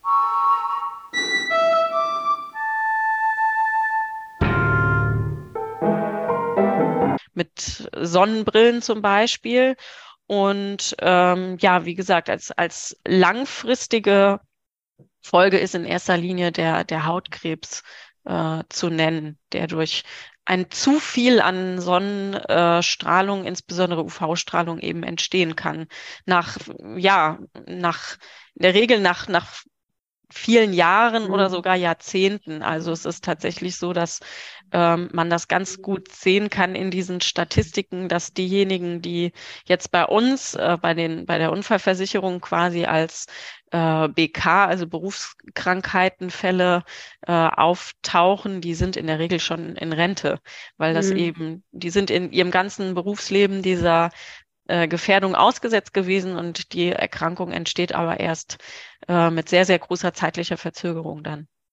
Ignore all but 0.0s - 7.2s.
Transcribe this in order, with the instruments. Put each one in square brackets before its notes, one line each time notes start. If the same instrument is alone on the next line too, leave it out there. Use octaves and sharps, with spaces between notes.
[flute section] G#5 A#5 C#6 E6
[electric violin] B6
E5
D6
[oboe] A5
[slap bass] D1 F#2 C3 [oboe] F4
[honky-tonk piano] A4 G5
E3 G#3 A3
F#1 A#4 C6
G3 G#3 B3 G4 D5 E5
D#3 E3 B3 C4 A4
G1 C2 C#3 B4 F5